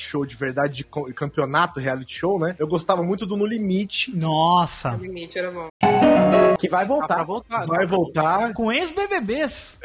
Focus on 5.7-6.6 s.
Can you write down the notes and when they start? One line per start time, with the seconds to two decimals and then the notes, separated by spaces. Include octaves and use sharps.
5.83 B1 G#3 F#5 A5
6.01 B3 D4 D#4 D#5
6.16 D#2 B2 F#3 F5
6.32 F#4 G#4 C#5 D#5 E5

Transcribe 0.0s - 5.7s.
show de verdade, de campeonato reality show, né? Eu gostava muito do No Limite. Nossa. Limite era bom.